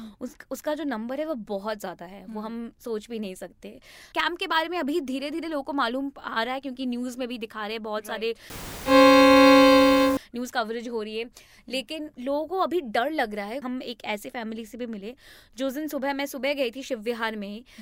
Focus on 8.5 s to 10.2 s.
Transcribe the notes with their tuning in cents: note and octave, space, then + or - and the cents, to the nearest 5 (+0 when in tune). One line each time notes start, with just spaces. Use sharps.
C#4 +0 C5 +0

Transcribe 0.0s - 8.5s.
उस, उसका जो नंबर है वो बहुत ज़्यादा है वो हम सोच भी नहीं सकते। कैंप के बारे में अभी धीरे धीरे लोगों को मालूम आ रहा है क्योंकि न्यूज़ में भी दिखा रहे हैं बहुत सारे